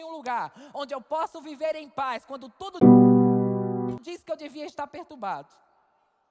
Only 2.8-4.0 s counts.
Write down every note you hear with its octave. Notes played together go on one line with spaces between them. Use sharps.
B2 G3 B3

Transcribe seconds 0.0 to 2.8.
em um lugar onde eu posso viver em paz, quando tudo